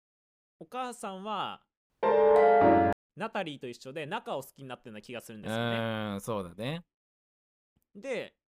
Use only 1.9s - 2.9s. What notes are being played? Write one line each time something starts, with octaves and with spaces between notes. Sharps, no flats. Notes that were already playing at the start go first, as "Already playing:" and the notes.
G#3 A4 A#4 C5 D5 A5
F5
F#2 A2 D4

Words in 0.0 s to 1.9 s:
お母さんは